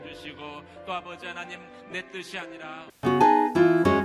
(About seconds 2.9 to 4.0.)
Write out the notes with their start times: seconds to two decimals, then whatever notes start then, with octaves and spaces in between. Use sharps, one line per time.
3.03 C#3 B3 F#4
3.20 D#4 G#4 B4 G#5 A5
3.55 E3 E4 F4
3.85 E2 G#3 C#4 F#4 G#4 C#5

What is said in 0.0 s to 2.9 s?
주시고 또 아버지 하나님 내 뜻이 아니라